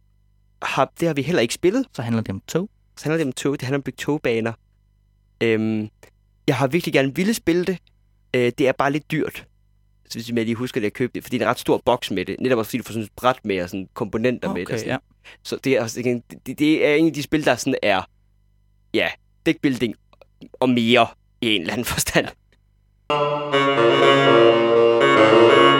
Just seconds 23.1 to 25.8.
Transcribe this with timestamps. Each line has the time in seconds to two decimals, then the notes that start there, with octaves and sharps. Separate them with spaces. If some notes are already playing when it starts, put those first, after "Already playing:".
Already playing: D3
23.53 C#3
23.77 A#2
23.90 C#3
24.02 C#3
24.26 A#2
24.51 A#2
24.75 A#2
25.00 C#3
25.16 A2
25.32 A#2
25.49 C#3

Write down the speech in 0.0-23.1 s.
Har, det har vi heller ikke spillet. Så handler det om tog. Så handler det om tog. Det handler om at bygge togbaner. Øhm, jeg har virkelig gerne ville spille det. Øh, det er bare lidt dyrt. Så hvis jeg lige husker det, at købe det. Fordi det er en ret stor boks med det. Netop også fordi du får sådan et bræt med og sådan komponenter med det. Okay, sådan. ja. Så det er, igen, det, det er en af de spil, der sådan er, ja, deckbuilding og mere i en eller anden forstand.